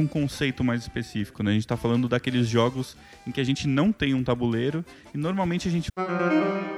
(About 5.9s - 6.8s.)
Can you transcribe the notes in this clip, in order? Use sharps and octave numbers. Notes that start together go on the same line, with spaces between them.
F#3
F3
F3
D#4
G3